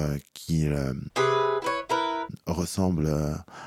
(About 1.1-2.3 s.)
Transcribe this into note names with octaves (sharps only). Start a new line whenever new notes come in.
C3 G#4 B4
E4 B4 C#5
E4 A#4 B4